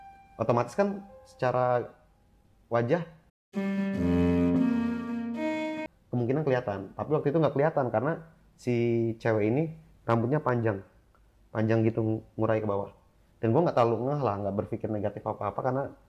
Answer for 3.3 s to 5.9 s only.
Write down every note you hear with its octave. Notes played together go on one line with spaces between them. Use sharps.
G3
F2
A#3
D#4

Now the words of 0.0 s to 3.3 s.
otomatis kan secara wajah